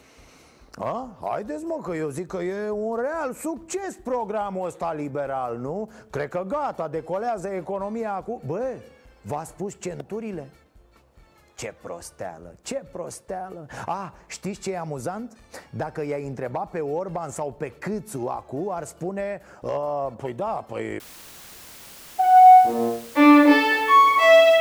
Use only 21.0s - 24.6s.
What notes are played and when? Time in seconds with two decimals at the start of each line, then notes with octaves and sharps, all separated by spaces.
22.19 F#5
22.65 A#2
23.16 D4
23.47 A4
23.88 C#6
24.20 E5